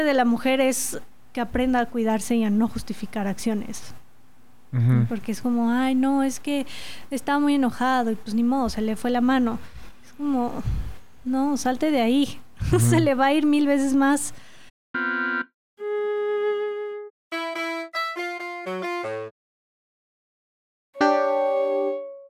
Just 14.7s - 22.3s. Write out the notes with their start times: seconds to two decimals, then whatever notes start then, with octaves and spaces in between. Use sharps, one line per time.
14.94 B3 C4 F4
15.81 G#4
17.31 E4
17.54 E4
17.94 E5
18.15 F4
18.39 F4
18.65 F#3
18.83 F4
19.03 A2
21.01 D4 G4 C#5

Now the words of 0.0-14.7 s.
de la mujer es que aprenda a cuidarse y a no justificar acciones. Porque es como, ay, no, es que estaba muy enojado y pues ni modo, se le fue la mano. Es como, no, salte de ahí. se le va a ir mil veces más.